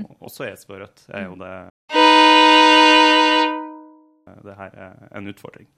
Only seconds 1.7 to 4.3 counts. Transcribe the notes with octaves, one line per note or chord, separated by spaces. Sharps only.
D#4 B4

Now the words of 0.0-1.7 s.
også i SV og Rødt er jo det,